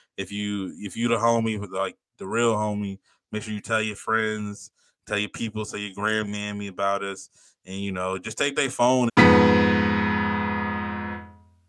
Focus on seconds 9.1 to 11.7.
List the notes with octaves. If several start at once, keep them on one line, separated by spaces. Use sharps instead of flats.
F2 G#2 B3 B4 B6